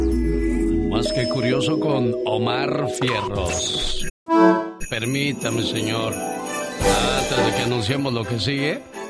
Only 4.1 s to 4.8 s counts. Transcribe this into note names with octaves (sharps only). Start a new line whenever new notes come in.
F#3 A3 E4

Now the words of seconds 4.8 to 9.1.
Permítame, señor. Antes de que anunciemos lo que sigue,